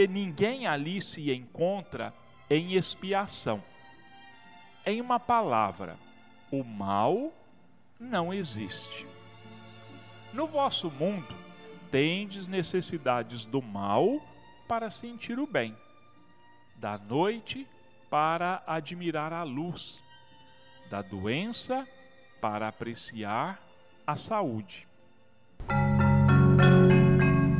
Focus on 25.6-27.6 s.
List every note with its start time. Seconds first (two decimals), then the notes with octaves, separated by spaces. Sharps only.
25.69 F#2 C#3 G#3
25.99 F#2 C#3 G#3
26.29 C#3 F#3 C#4 F#4
26.59 C#3 F#3 C#4 F#4
26.90 E3 A3 C#4
27.20 E3 A3 C#4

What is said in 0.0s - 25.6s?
ninguém ali se encontra em expiação. Em uma palavra, o mal não existe. No vosso mundo, tendes necessidades do mal para sentir o bem, da noite para admirar a luz, da doença para apreciar a saúde.